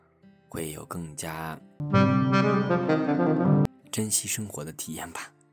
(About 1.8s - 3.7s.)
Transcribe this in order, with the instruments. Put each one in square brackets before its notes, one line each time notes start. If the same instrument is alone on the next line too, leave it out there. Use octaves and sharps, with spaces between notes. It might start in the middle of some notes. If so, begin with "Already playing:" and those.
Already playing: [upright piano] D3
[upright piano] C3 [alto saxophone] G3
[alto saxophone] G3
G#3
G3
F3
D#3
D3
F3
D#3
F3
[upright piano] D3 [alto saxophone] G3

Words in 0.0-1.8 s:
会有更加